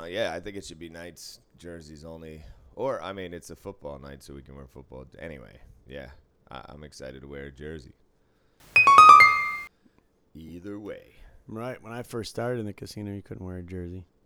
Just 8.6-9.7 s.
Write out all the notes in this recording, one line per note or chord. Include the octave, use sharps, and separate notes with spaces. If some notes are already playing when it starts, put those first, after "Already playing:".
D#7
C#6
D#6
D6
C7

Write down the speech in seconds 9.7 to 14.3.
Either way. Right. When I first started in the casino, you couldn't wear a jersey.